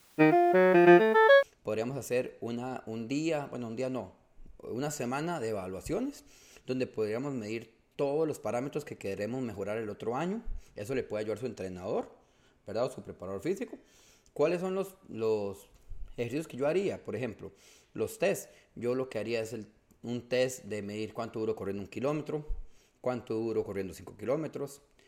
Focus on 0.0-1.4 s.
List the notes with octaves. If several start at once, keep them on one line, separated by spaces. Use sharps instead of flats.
D#3
F4
F#3
F3
F3
A3
A4
C#5